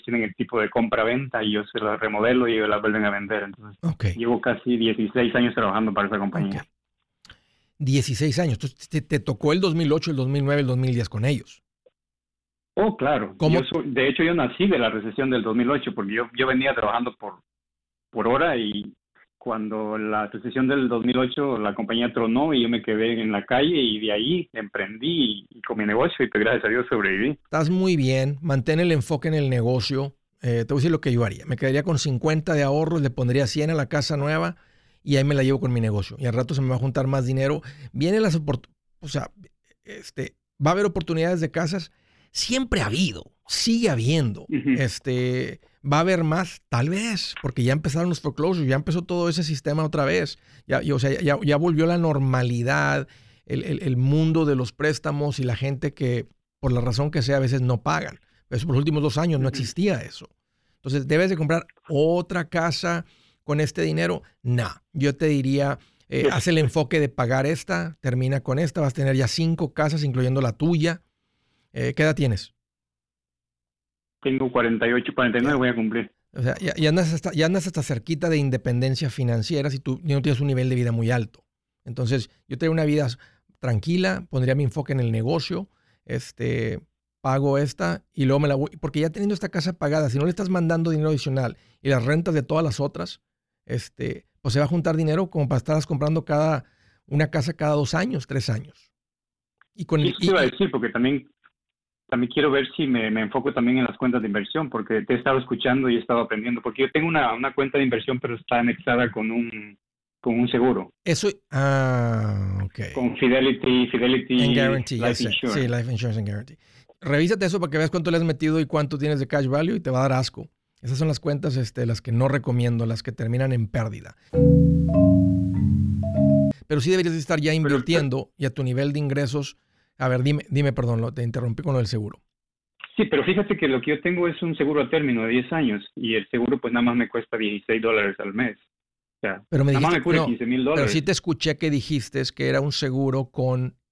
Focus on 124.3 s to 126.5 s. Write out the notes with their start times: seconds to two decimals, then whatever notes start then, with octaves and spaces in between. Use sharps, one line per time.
124.33 D#2 C#3 E3 A#3 C#4 B4
124.88 E5
124.94 G#2 F#3 C#4 D#5
125.54 F#2 C#3 G#3
126.03 E5
126.15 C#3 G#3 C#4 D#5
126.30 D#5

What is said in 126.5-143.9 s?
Pero sí deberías estar ya invirtiendo y a tu nivel de ingresos. A ver, dime, dime, perdón, te interrumpí con lo del seguro. Sí, pero fíjate que lo que yo tengo es un seguro a término de 10 años y el seguro pues nada más me cuesta 16 dólares al mes. O sea, pero me dijiste, nada más me 15 mil dólares. Pero sí te escuché que dijiste que era un seguro con